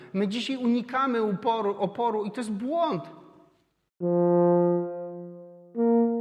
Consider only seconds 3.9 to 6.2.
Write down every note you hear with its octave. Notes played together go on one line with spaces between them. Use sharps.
F3
A#3